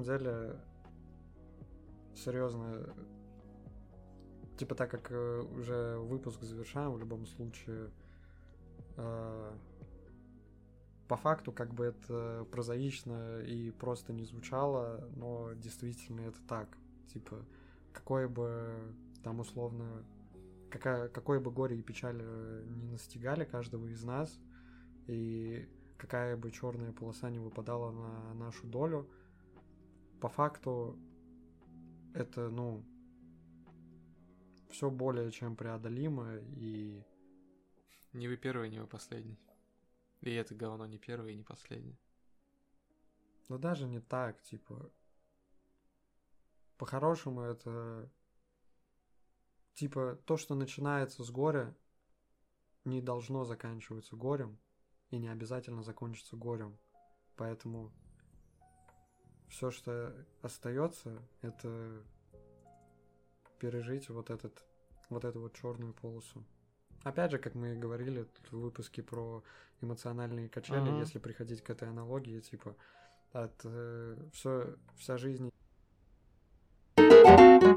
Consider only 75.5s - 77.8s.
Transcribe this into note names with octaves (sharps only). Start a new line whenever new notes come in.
D#4 A4
A3 G#4 A#4 B4 E5
E2 G#3 G4 F5 F#5 A5
C4 F#4 F5 A5
G#3 F#4